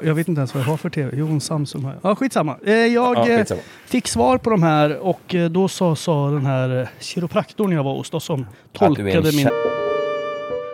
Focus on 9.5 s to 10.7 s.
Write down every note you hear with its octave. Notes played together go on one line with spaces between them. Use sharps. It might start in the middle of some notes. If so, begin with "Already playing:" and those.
Already playing: A#4 D5
A#4
G#4
A4
B4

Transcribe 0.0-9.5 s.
jag vet inte ens vad jag har för tv. Jo, en Samsung har jag. Ja, skitsamma. Eh, jag Ja, eh, skitsamma. fick svar på de här och eh, då sa, sa den här eh, kiropraktorn jag var hos då, som Att du är en tolkade mina...